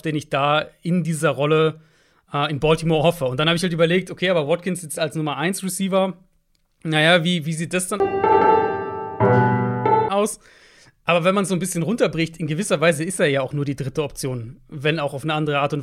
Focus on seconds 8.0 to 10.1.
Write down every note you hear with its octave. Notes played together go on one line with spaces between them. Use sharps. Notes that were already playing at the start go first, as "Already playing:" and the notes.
Already playing: G4
A4
G4
A4
B2 G3 B3
A4